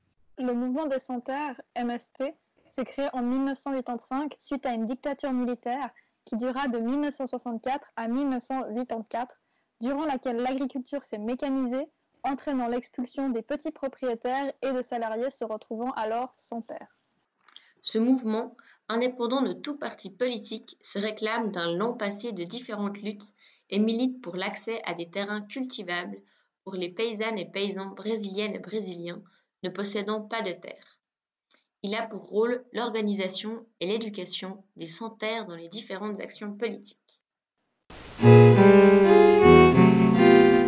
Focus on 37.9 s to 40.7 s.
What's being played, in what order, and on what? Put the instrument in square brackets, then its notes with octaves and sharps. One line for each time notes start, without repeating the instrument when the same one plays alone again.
[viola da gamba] A#2 G#4 B4
G3 G#3
F4 G#4
E2 F#4
C3 F#3 A3
B3 F4 G4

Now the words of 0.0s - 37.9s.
Le mouvement des Sans-Terres, MST, s'est créé en 1985 suite à une dictature militaire qui dura de 1964 à 1984, durant laquelle l'agriculture s'est mécanisée, entraînant l'expulsion des petits propriétaires et de salariés se retrouvant alors sans terre. Ce mouvement, indépendant de tout parti politique, se réclame d'un long passé de différentes luttes et milite pour l'accès à des terrains cultivables pour les paysannes et paysans brésiliennes et brésiliens ne possédant pas de terre. Il a pour rôle l'organisation et l'éducation des sans-terres dans les différentes actions politiques.